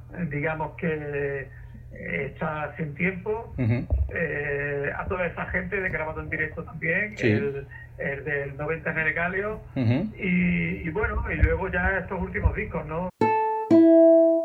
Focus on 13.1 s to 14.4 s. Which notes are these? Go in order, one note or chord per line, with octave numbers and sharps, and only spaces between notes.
A4
E4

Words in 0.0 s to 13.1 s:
digamos que está sin tiempo, eh, a toda esa gente de grabado en directo también, el, del 90 en el Galio, y, bueno, y luego ya estos últimos discos, ¿no?